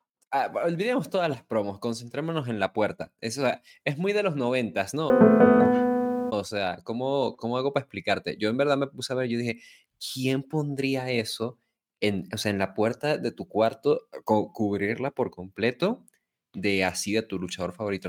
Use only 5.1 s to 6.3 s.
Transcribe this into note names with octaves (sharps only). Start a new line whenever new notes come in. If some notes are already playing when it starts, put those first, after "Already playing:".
Already playing: B3 C4 G4
A3
B3
B3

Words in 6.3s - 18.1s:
O sea, ¿cómo, ¿cómo hago para explicarte? Yo en verdad me puse a ver, yo dije, ¿quién pondría eso en, o sea, en la puerta de tu cuarto, cubrirla por completo de así de tu luchador favorito?